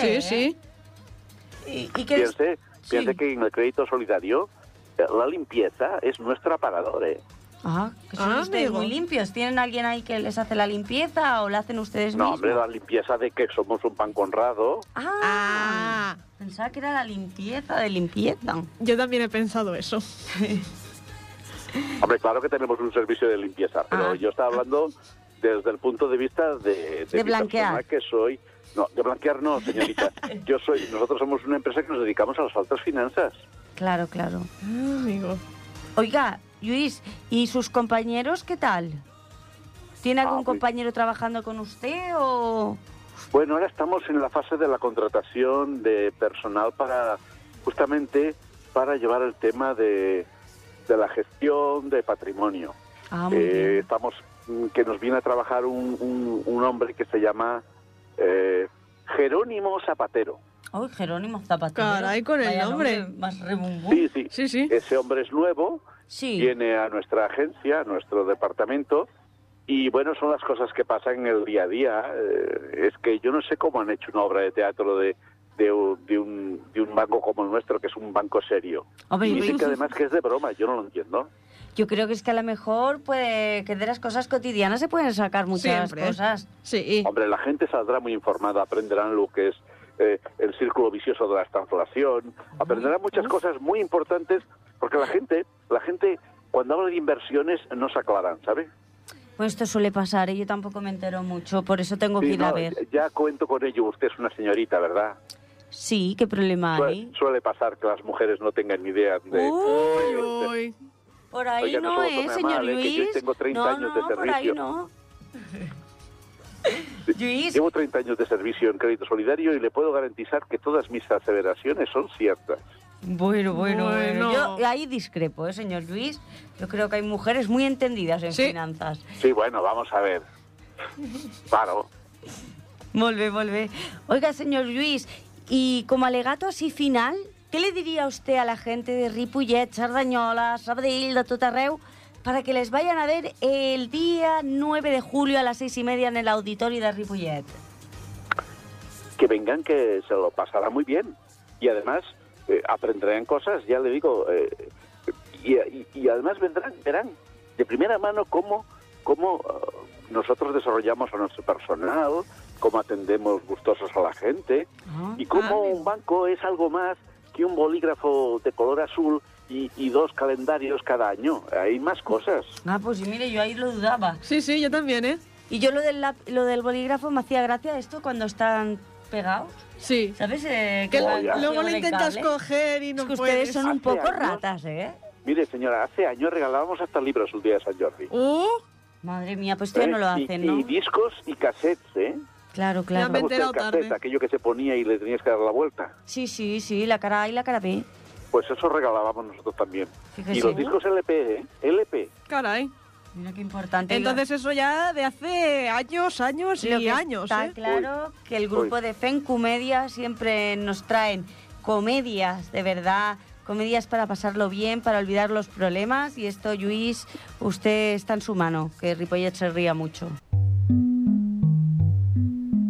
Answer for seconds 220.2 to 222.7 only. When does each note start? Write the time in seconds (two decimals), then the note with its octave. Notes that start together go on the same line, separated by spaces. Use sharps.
220.33 G2
220.70 B3
221.06 G#3
221.43 D#3
221.80 G2
222.16 B3
222.53 G#3